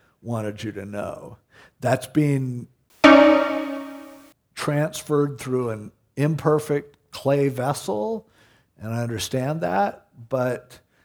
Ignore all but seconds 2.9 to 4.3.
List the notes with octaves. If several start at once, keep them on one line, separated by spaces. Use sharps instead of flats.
C#4 D#4 D5 C#6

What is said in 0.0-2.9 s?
wanted you to know. That's being